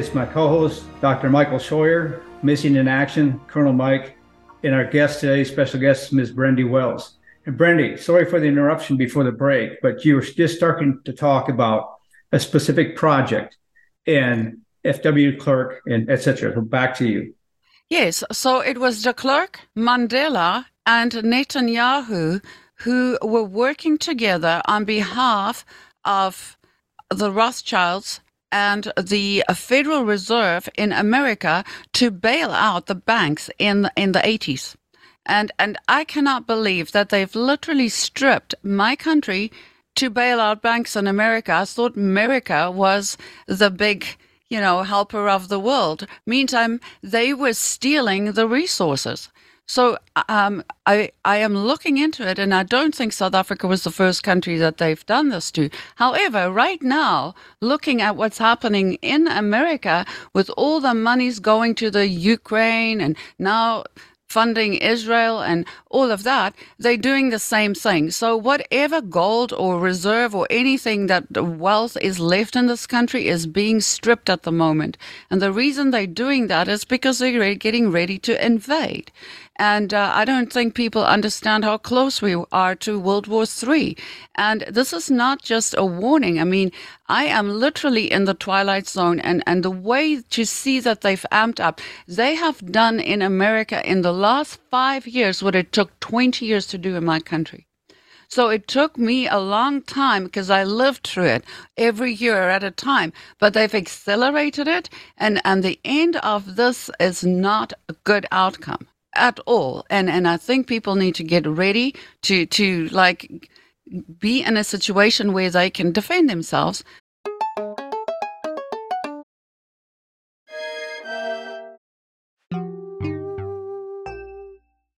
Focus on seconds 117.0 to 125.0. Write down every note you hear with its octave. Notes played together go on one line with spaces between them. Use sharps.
G#4
A5
G#3
C#4
A4
E5
G#5
D#4
C#5
A4
F#5
D4
A#4 D#5 G#6 C7
A#3 G4 E5 G6
F3 F#4 G4
G2 D3 D#4
G2
A#1 G5 E7